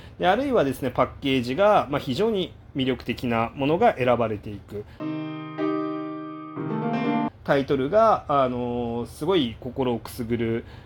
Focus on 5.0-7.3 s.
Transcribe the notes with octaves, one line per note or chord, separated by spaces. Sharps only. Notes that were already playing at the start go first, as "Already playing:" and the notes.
Already playing: C3 D#3 C4 D#4
D#4 G4
C3 D#3
A3
A#3
C4
A#3 D4